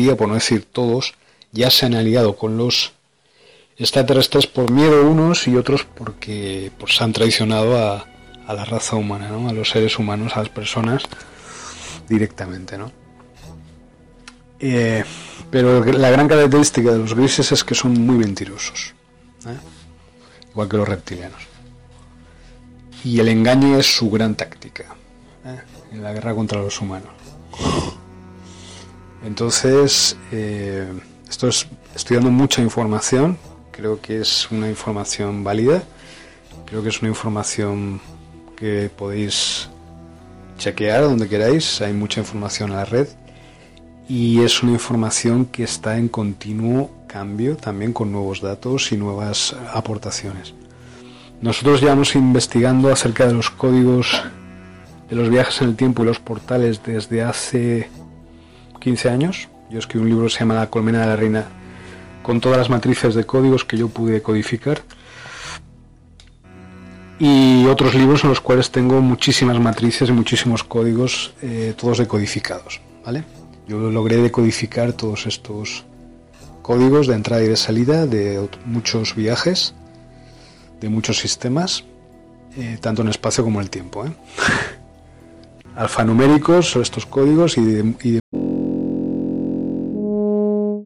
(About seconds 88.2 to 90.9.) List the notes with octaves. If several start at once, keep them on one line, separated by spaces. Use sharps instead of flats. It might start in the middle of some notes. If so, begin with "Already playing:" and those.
F1
G#3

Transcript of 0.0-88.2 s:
día, por no decir todos, ya se han aliado con los extraterrestres por miedo unos y otros porque pues, se han traicionado a, a la raza humana, ¿no? a los seres humanos, a las personas directamente. ¿no? Eh, pero la gran característica de los grises es que son muy mentirosos, ¿eh? igual que los reptilianos. Y el engaño es su gran táctica ¿eh? en la guerra contra los humanos. Entonces, esto es, estoy dando mucha información, creo que es una información válida, creo que es una información que podéis chequear donde queráis, hay mucha información en la red y es una información que está en continuo cambio también con nuevos datos y nuevas aportaciones. Nosotros llevamos investigando acerca de los códigos de los viajes en el tiempo y los portales desde hace 15 años. Yo escribí un libro que se llama La colmena de la reina con todas las matrices de códigos que yo pude codificar. Y otros libros en los cuales tengo muchísimas matrices y muchísimos códigos, eh, todos decodificados. ¿vale? Yo logré decodificar todos estos códigos de entrada y de salida de muchos viajes, de muchos sistemas, eh, tanto en espacio como en el tiempo. ¿eh? Alfanuméricos son estos códigos y de,